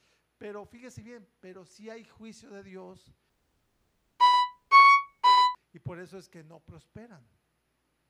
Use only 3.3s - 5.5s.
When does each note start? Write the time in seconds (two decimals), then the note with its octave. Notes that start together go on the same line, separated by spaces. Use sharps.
4.21 B5
4.72 C#6
5.24 B5